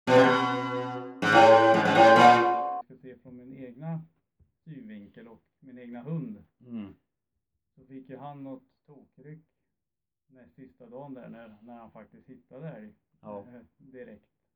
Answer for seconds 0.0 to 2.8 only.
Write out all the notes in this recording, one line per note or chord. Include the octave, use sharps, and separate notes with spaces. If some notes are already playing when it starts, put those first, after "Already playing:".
B2
C3
B2
G#2
A2
G#2
G#2
A2
A#2